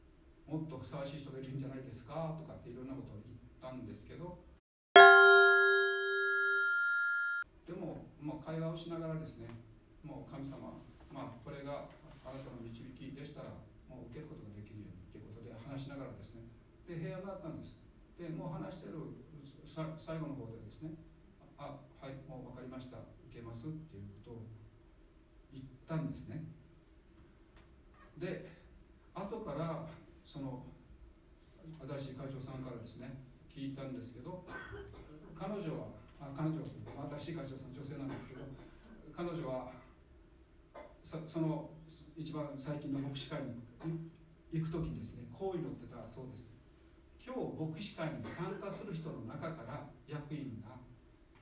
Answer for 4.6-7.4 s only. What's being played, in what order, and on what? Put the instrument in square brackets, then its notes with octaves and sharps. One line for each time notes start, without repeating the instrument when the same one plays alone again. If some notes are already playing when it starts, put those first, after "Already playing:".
[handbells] G4 [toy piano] F5 G5 [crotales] F6 G#6